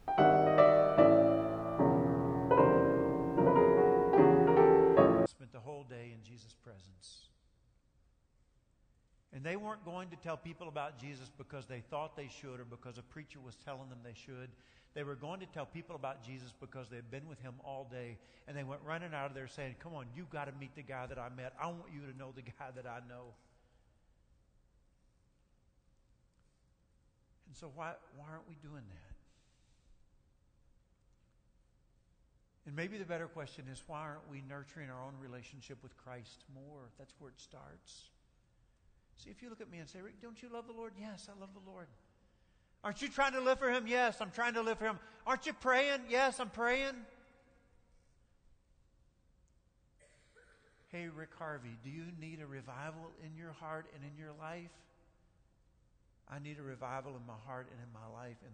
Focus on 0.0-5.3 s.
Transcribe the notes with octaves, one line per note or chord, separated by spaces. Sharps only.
G5
G#1 G2 D#3 G3 E5 F#5
D#5
D5 E5
A1 A2 E3 D5 E5
E1 E2 C#3 F3
B4
F1 E2 C#3 E3 G3 A#4 C5
G1 F2 C#3 F#3 A#4
B4
G#4 A#4
F#4 G#4
G4
E2 C#3 F3 F#4 G#4
A#4
G4 A4
A1 A2 F3 C#5 D#5